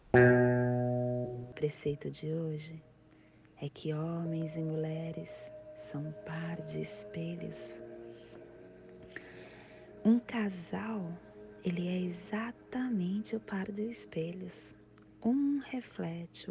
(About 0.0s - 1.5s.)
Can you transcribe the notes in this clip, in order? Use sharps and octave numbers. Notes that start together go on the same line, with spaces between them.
B2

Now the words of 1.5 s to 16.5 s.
preceito de hoje é que homens e mulheres são um par de espelhos. Um casal, ele é exatamente o par de espelhos. Um reflete